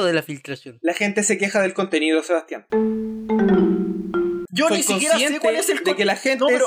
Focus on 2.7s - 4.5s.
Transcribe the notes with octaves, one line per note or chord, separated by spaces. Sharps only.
A3 A4
A3 A4
G3 G4
F#3 F#4
F4
E4
F4